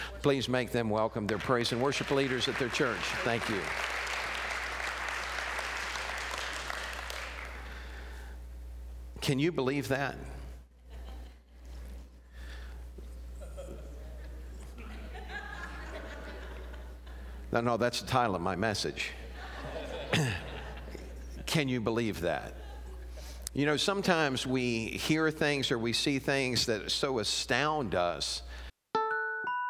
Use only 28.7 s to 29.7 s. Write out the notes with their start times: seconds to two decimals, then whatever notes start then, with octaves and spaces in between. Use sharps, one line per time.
28.95 A4
29.11 F#6
29.47 B5